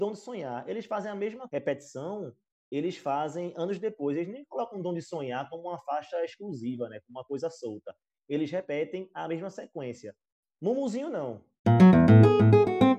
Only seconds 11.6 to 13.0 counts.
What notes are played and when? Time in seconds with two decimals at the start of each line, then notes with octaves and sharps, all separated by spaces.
11.66 A#2
11.80 F#3
11.93 E2
12.08 A2
12.23 G#4
12.39 A2
12.53 G#4
12.67 F#4
12.81 C4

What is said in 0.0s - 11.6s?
Donde Sonhar. Eles fazem a mesma repetição, eles fazem anos depois. Eles nem colocam Donde Sonhar como uma faixa exclusiva, né, como uma coisa solta. Eles repetem a mesma sequência. Mumuzinho não.